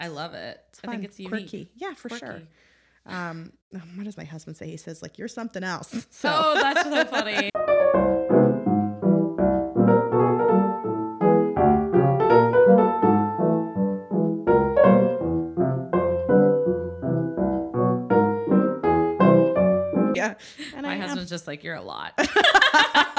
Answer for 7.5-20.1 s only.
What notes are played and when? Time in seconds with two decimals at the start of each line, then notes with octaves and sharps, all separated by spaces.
7.55 D#5
7.68 D5
7.80 C#5
7.94 C2 C5
8.29 C3 D#3 G#3 B3
8.66 G#2
9.02 E3 G3
9.38 C2
9.75 A#2 G3 C4
9.88 A#4
10.12 B2 A4
10.20 G#4
10.26 A4
10.39 A#4
10.48 G3 A#3 A4
10.84 A2 A4
11.20 E3 G#3 B3 G#4
11.56 D2 G4
11.93 C#3 F3 G4
12.20 A4
12.30 A#2 A#4
12.53 B4
12.66 G3 A#3
12.78 A4
13.02 G#2 A4
13.38 E3 A3
13.75 G2
14.11 E3 G#3
14.47 C#2 A#4
14.77 C#5
14.83 B2 G3 A#3 C5
15.21 E2
15.57 C3 F3
15.93 F2 C5
16.29 D3 G3 C4 B4
16.66 F2
17.02 C3 E3
17.37 C2
17.74 B2 F#3
18.10 G#2 A#4
18.47 D#3 G3 C4
18.83 E2 G#4
19.19 C3 E3 G3 C5
19.56 F#2 D5
19.93 D#3 G#3 C4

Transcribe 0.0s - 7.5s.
I love it. It's fun, I think it's unique. quirky. Yeah, for quirky. sure. Um, what does my husband say? He says like you're something else. So. Oh, that's so funny.